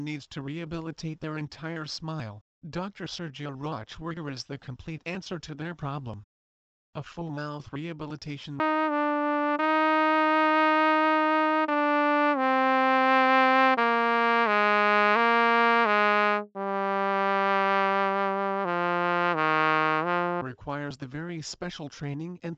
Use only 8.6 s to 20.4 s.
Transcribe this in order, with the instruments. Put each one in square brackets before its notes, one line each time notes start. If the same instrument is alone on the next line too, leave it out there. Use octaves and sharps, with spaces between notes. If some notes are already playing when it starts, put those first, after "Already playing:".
Already playing: [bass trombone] D#4
D4
D#4
D4
C4
A#3
G#3
A#3
G#3
G3
F3
D#3
F3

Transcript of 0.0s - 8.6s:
needs to rehabilitate their entire smile, Dr. Sergio Rochwerger is the complete answer to their problem. A full mouth rehabilitation